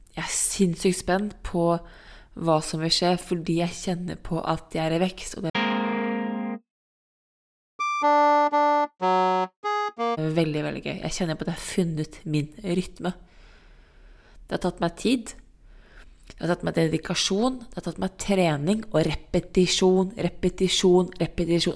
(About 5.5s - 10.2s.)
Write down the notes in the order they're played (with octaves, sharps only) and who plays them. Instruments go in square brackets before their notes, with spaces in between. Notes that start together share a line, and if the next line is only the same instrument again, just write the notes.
[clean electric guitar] G#3 A#3 C4 A#4
[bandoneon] D6
D4
D4
F#3
G#4
A#3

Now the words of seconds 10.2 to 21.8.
er veldig, veldig gøy. Jeg kjenner på at jeg har funnet min rytme. Det har tatt meg tid. Det har tatt meg dedikasjon, det har tatt meg trening og repetisjon, repetisjon, repetisjon.